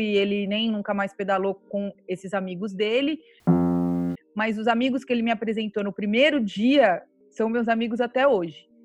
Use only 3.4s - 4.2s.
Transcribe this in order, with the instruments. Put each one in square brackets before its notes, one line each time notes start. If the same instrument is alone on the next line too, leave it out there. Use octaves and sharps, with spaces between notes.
[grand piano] F2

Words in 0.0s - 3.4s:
e ele nem nunca mais pedalou com esses amigos dele,